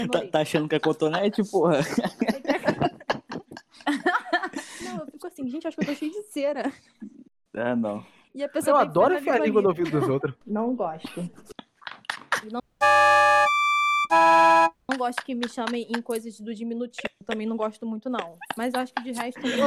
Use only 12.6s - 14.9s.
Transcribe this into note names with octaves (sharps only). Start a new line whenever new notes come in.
D5 G#5
D6
E4 G#5